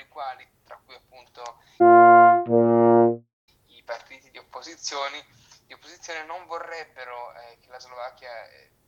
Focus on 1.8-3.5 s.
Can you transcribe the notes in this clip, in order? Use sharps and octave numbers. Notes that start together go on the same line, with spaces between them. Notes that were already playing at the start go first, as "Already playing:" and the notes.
Already playing: A#2 F4
A#2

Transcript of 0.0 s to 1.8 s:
i quali, tra cui appunto